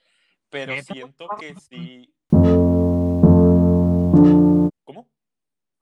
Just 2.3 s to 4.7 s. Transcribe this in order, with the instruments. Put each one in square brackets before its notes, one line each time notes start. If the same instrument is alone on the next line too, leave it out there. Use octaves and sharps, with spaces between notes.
[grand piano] F2 F3 A3
F2 F3 A3
D3 F3 D4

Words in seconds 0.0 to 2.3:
Pero ¿Neta? siento que sí.